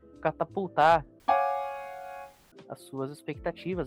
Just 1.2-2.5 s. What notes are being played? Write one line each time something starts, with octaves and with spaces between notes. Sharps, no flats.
C#5 F5 F#5 G#5 D6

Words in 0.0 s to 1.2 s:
catapultar